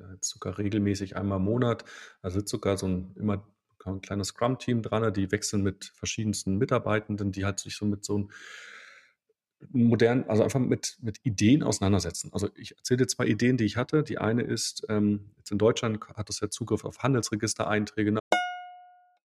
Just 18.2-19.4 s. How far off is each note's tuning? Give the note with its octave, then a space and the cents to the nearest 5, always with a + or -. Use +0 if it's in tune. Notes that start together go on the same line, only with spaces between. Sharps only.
F#5 -45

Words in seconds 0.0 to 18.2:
sogar regelmäßig einmal im Monat, also sogar so ein immer ein kleines Scrum-Team dran, die wechseln mit verschiedensten Mitarbeitenden, die halt sich so mit so einem modern, also einfach mit, mit Ideen auseinandersetzen. Also ich erzähle dir zwei Ideen, die ich hatte. Die eine ist, ähm, jetzt in Deutschland hat es ja Zugriff auf Handelsregistereinträge, ne?